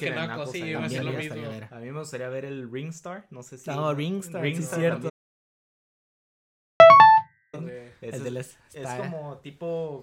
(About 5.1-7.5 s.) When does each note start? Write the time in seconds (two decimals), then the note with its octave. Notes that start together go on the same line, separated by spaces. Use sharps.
6.80 E5
6.90 C#6
7.00 A5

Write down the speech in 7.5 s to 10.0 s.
también. El de es, las- es como tipo.